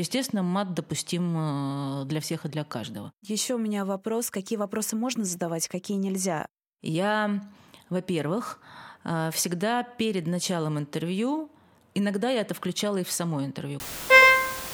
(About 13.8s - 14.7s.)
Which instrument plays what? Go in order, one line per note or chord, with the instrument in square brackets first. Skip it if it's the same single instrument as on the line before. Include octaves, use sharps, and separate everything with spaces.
[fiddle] C5